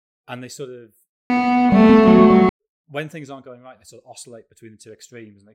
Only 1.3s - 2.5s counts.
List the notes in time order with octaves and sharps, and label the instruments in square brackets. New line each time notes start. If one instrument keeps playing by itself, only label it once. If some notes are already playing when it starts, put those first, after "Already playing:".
Already playing: [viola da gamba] B3
[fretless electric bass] G3 [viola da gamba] A3
[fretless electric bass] B3
[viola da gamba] F#3 [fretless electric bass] A3
[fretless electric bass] G3
G3